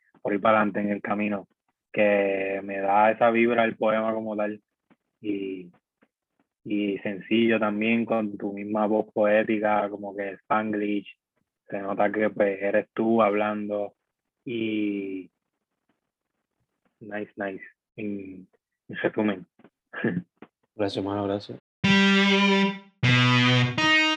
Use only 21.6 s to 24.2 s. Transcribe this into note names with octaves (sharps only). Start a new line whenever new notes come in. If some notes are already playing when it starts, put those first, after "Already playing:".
G3
B2
D#4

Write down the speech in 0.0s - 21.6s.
por ir para adelante en el camino, que me da esa vibra el poema como tal y, y sencillo también con tu misma voz poética, como que Spanglish, se nota que pues eres tú hablando y nice, nice, en, en resumen. Gracias, hermano, gracias.